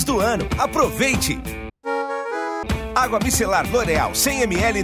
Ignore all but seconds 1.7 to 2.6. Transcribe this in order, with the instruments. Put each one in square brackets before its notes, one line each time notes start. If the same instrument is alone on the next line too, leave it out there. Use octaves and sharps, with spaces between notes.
[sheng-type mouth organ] C#4 A#4
A#4 C#5
A#4
E4 G#4 B4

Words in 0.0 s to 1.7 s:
do ano. Aproveite!